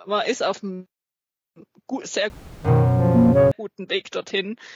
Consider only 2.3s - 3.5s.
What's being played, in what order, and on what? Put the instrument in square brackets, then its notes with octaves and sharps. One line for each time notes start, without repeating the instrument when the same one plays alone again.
[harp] F#2 B2 [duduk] D#3
[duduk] F3
[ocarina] A#3
[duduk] C#3 [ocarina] C#5